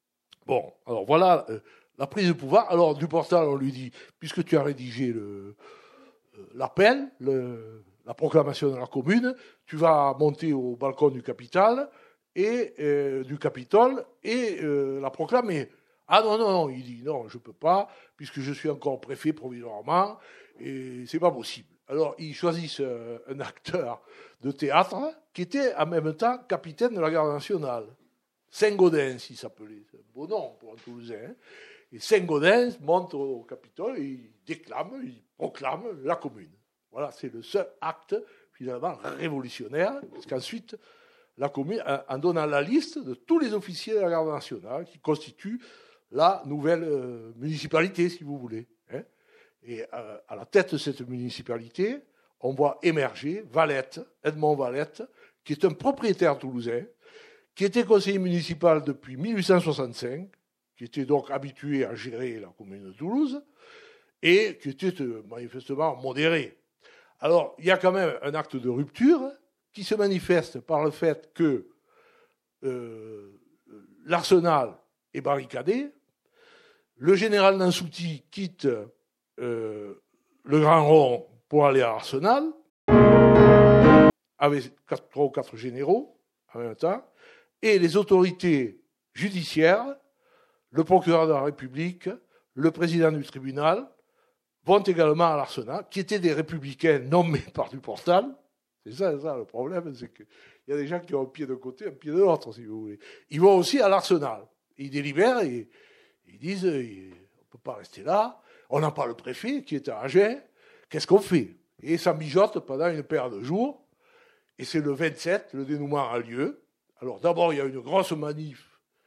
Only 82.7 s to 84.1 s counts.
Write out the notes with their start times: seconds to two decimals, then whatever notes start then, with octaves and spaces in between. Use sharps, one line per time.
82.88 C2 A#2 G#3 G#4
83.12 A#4
83.35 C2 A#2 G#3 G#4
83.81 D#3 G#3 C4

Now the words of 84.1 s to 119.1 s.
avec trois ou quatre généraux en même temps, et les autorités judiciaires, le procureur de la République, le président du tribunal, vont également à l'arsenal, qui étaient des républicains nommés par du Portal, c'est ça, ça, le problème, c'est qu'il y a des gens qui ont un pied d'un côté, un pied de l'autre, si vous voulez. Ils vont aussi à l'arsenal. Ils délibèrent et ils disent on ne peut pas rester là. On n'a pas le préfet qui est à Agen. Qu'est-ce qu'on fait? Et ça mijote pendant une paire de jours. Et c'est le 27, le dénouement a lieu. Alors d'abord, il y a une grosse manif